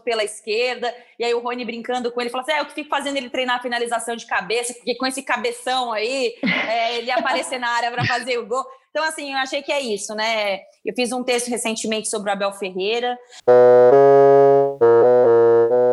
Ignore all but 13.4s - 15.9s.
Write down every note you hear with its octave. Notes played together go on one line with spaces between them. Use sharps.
B2
C#3
A#2
B2
A#2
B2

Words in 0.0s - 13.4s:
pela esquerda, e aí o Rony brincando com ele, falou assim, é, eu que fico fazendo ele treinar a finalização de cabeça, porque com esse cabeção aí, é, ele ia aparecer na área para fazer o gol. Então, assim, eu achei que é isso, né? Eu fiz um texto recentemente sobre o Abel Ferreira.